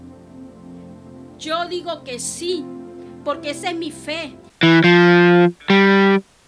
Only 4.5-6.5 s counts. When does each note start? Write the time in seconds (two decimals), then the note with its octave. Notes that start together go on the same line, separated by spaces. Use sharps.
4.63 E3
4.84 F3
5.70 G3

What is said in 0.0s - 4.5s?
Yo digo que sí, porque esa es mi fe.